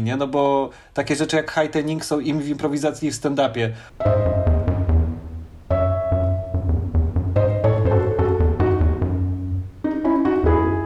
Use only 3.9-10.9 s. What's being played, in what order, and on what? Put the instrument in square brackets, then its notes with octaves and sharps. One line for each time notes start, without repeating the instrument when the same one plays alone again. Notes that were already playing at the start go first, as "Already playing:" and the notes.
[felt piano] E5
[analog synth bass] G#2 [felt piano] C5 D#5
[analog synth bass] F#2
E2
F#2
E2
[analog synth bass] F#2 [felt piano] C#5 E5
[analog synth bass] F#2
F#2
E2
F#2
E2
F#2
[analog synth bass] G#2 [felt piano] C5 D#5
[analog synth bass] A2 [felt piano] A4 C#5
[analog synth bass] F#2 [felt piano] C5
[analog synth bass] G#2 [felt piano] F#4 A4
[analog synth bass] F#2 [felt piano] F#4 A4
[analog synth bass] E2
[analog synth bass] F#2 [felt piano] D#4 F#4
[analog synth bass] E2
F#2
[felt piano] D#4
C#4 E4
D#4 F#4
[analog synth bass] E2 [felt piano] E4 G#4
[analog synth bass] F#2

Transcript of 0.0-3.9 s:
nie? No bo takie rzeczy jak heightening są im w improwizacji i w stand-upie.